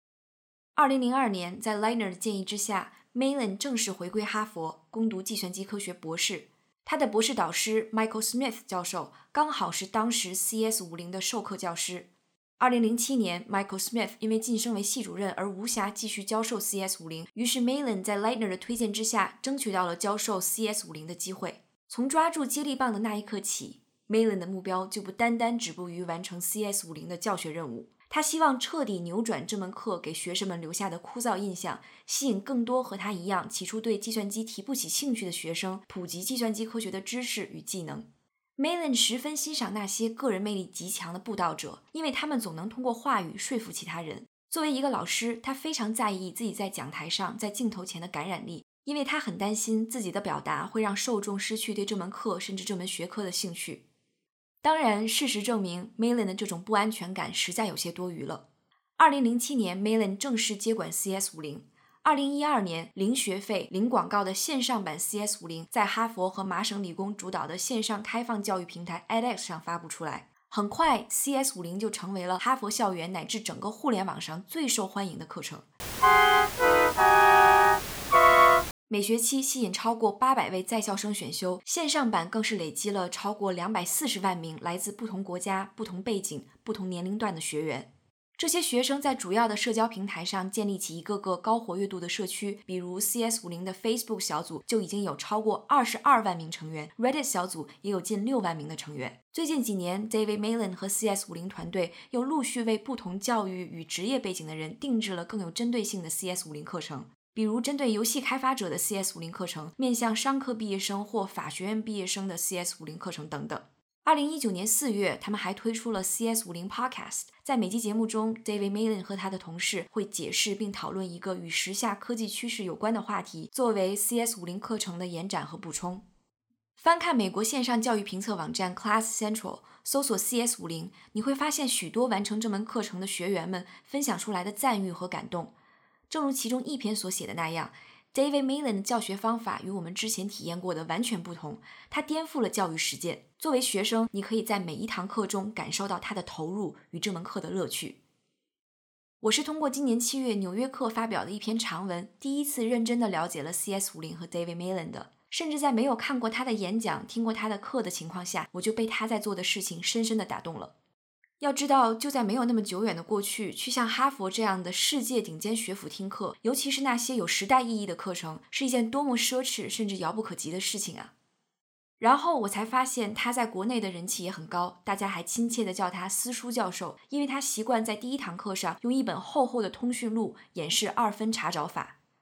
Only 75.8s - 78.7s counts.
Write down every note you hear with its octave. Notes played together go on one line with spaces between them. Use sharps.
G4 G#4 F#5 C6
D#4 F4 A4 B4
F#4 G4 D#5 F#5 G#5 A#5
F4 B4 D#5 E5 C#6